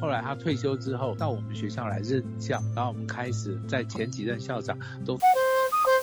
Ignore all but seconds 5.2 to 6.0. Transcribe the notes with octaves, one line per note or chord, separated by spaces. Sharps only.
F#5
C5
D#6
C5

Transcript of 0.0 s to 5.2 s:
后来他退休之后，到我们学校来任教，然后我们开始在前几任校长都。